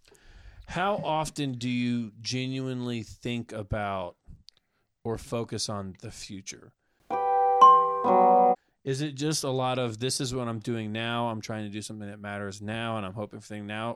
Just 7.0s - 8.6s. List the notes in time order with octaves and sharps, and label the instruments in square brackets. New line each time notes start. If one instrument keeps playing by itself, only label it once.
[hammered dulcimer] G4 B4 G5
[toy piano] C6
[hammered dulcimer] F#3 G3 B3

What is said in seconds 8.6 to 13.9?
Is it just a lot of this is what I'm doing now? I'm trying to do something that matters now and I'm hoping for things now?